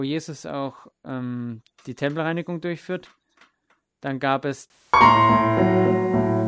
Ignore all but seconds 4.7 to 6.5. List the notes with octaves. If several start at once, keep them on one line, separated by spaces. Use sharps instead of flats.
C#6
A2 A#5 C6
A2
F#3
F#3
A2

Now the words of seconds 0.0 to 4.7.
Jesus auch ähm, die Tempelreinigung durchführt. Dann gab es